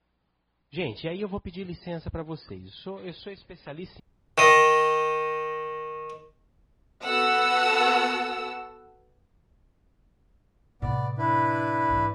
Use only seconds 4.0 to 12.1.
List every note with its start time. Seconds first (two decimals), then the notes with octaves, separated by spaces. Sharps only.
4.38 D#3 D#5
7.03 B3 F#4 A4 F#5 E6
10.82 A2 C3 B3 D5
11.18 D4 E4 B4
11.90 G#2 E3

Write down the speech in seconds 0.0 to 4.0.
Gente, aí eu vou pedir licença para vocês. Eu sou, eu sou especialista